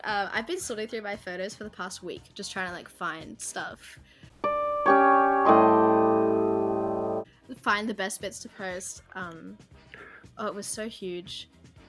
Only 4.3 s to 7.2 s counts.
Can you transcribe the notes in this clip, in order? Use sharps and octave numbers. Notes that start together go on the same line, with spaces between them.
D5
C#4 G4 C#5
A2 G3 D#5 C6